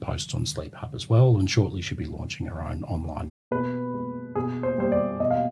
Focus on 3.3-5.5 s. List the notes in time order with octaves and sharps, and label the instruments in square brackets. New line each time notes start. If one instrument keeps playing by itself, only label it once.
[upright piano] B2 B4
G#3
B2 G#4
C5
G3 C5
D5
B2 D#5
F5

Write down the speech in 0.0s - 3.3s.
posts on Sleep Hub as well. And shortly she'll be launching her own online